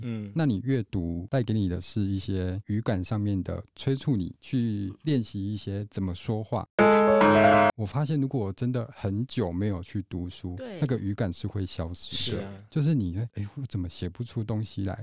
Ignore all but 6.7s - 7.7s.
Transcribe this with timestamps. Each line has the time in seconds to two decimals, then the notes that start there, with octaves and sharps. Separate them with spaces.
6.79 G#3 A4
7.08 C#5
7.21 G#2
7.35 E5
7.43 F5
7.52 E5